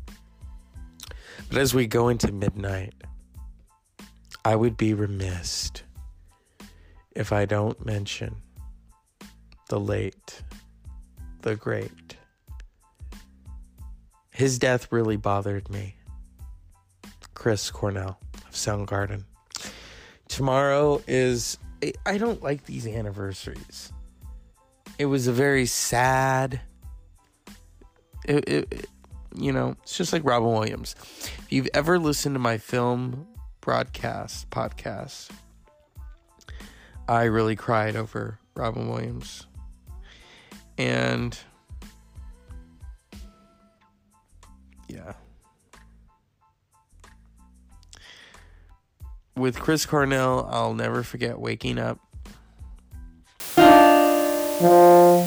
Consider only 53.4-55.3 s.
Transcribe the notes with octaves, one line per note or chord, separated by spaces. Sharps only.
D4 D#4 F4
F3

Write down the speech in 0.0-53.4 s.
But as we go into midnight, I would be remiss if I don't mention the late, the great. His death really bothered me. Chris Cornell of Soundgarden. Tomorrow is, I don't like these anniversaries. It was a very sad, it, it, you know, it's just like Robin Williams. If you've ever listened to my film broadcast podcast, I really cried over Robin Williams. And yeah. With Chris Cornell, I'll never forget waking up